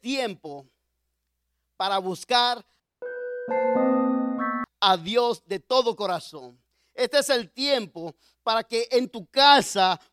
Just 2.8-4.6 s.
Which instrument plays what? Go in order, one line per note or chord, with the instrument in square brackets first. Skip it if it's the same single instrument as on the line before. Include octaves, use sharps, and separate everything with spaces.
[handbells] B4 G6
A#3 B4 C5 A5 C7
A#3 C4 D#5 D#6
B3 C#6 E6 G6 A6 B6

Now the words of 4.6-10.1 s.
a Dios de todo corazón. Este es el tiempo para que en tu casa